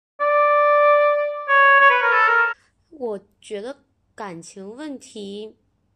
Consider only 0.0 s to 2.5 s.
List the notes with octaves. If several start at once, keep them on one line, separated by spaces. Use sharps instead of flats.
D5
C#5
C#5
B4
A#4
A4
A#4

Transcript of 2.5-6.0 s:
我觉得感情问题